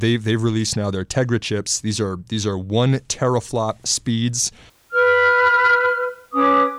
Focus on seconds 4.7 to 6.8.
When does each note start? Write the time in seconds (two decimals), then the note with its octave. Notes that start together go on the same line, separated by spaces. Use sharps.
4.92 B4 F6
6.33 C#4 B4 D6 D#6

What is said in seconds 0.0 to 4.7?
they've they've released now their Tegra chips. These are these are one teraflop speeds